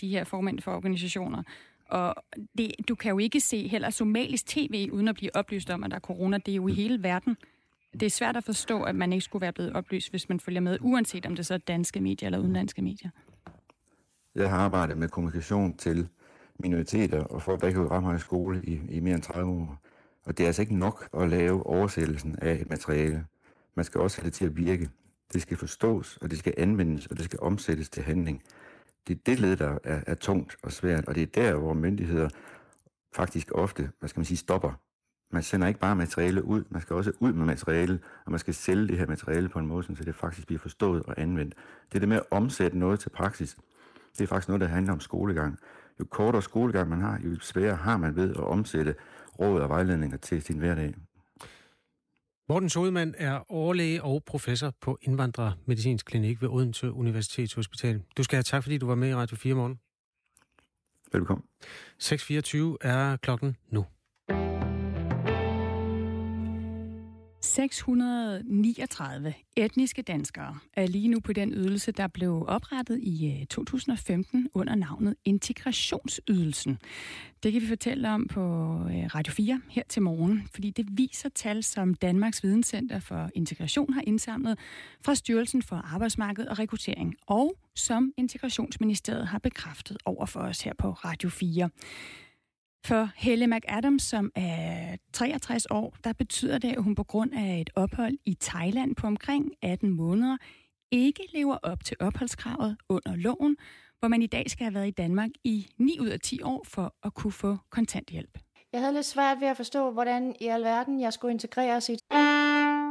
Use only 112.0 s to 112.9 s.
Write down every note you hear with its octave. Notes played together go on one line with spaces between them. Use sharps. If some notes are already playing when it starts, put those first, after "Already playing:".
D4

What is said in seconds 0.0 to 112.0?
de her formænd for organisationer, og det, du kan jo ikke se heller somalisk tv, uden at blive oplyst om, at der er corona. Det er jo i hele verden. Det er svært at forstå, at man ikke skulle være blevet oplyst, hvis man følger med, uanset om det så er danske medier eller udenlandske medier. Jeg har arbejdet med kommunikation til minoriteter og folk, der ikke har i skole i, i mere end 30 år. Og det er altså ikke nok at lave oversættelsen af et materiale. Man skal også have det til at virke. Det skal forstås, og det skal anvendes, og det skal omsættes til handling. Det er det led, der er, er tungt og svært, og det er der, hvor myndigheder faktisk ofte, hvad skal man sige, stopper. Man sender ikke bare materiale ud, man skal også ud med materiale, og man skal sælge det her materiale på en måde, så det faktisk bliver forstået og anvendt. Det er det med at omsætte noget til praksis. Det er faktisk noget, der handler om skolegang. Jo kortere skolegang man har, jo sværere har man ved at omsætte råd og vejledninger til sin hverdag. Morten Sodemann er overlæge og professor på Indvandrermedicinsk Klinik ved Odense Universitetshospital. Du skal have tak, fordi du var med i Radio 4 morgen. Velkommen. 6.24 er klokken nu. 639 etniske danskere er lige nu på den ydelse, der blev oprettet i øh, 2015 under navnet Integrationsydelsen. Det kan vi fortælle om på øh, Radio 4 her til morgen, fordi det viser tal, som Danmarks Videnscenter for Integration har indsamlet fra Styrelsen for Arbejdsmarked og Rekruttering, og som Integrationsministeriet har bekræftet over for os her på Radio 4. For Helle McAdams, som er 63 år, der betyder det, at hun på grund af et ophold i Thailand på omkring 18 måneder ikke lever op til opholdskravet under loven, hvor man i dag skal have været i Danmark i 9 ud af 10 år for at kunne få kontanthjælp. Jeg havde lidt svært ved at forstå, hvordan i alverden jeg skulle integreres i et